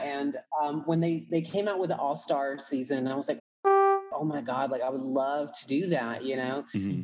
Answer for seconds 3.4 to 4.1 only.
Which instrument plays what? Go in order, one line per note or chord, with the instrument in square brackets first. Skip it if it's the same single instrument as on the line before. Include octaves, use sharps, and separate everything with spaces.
[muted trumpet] G4